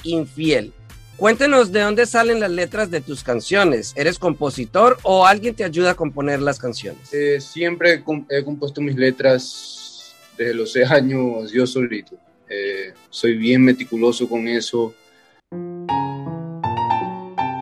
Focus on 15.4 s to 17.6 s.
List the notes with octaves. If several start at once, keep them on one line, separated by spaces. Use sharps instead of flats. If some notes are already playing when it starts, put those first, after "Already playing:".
F3
C#3 G#5 A#5
E3
A#2 A5
A#5
G5 A5
F#3
C3 G5 A5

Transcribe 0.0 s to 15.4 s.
Infiel. Cuéntenos de dónde salen las letras de tus canciones. ¿Eres compositor o alguien te ayuda a componer las canciones? Eh, siempre he, compuesto mis letras desde los seis años yo solito. Eh, soy bien meticuloso con eso.